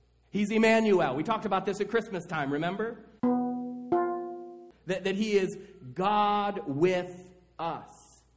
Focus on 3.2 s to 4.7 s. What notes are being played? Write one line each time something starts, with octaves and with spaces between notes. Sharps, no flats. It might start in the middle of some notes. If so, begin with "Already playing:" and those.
B3
F4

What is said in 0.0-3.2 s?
He's Emmanuel. We talked about this at Christmas time, remember?